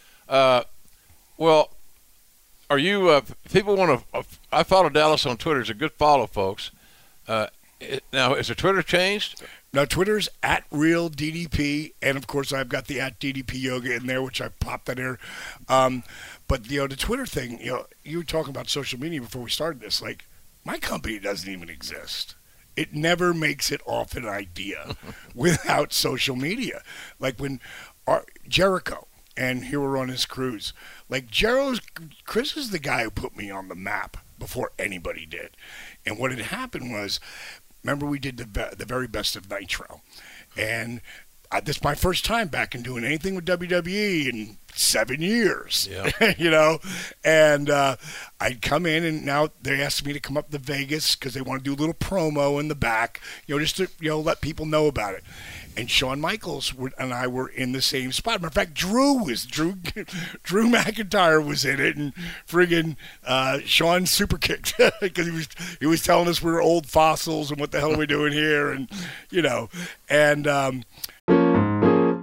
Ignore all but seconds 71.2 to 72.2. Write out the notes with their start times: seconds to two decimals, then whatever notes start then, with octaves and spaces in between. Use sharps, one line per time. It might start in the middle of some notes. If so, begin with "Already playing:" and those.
71.28 F3 A#3 C#4
71.55 G#2
71.82 F3 A#3 C#4 G#4